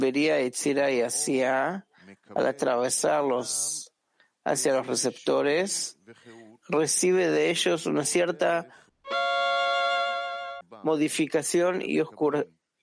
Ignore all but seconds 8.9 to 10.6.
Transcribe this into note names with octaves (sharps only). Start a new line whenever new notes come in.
C#5 F5